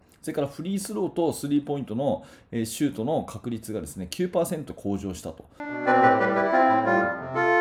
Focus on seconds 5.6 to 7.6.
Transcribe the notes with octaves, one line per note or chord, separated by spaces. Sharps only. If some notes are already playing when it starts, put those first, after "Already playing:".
Already playing: D4
B2
C4 B4 D5
A2 G4 B4
G3 G4 B4
E4 G4 B4
C4 F4
A2 E4
G3 F4
F2
C3
F4 A4